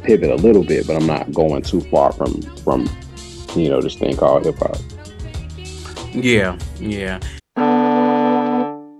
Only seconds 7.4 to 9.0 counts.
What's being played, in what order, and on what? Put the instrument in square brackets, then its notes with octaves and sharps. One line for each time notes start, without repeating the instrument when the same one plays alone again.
[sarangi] D3 [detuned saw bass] B3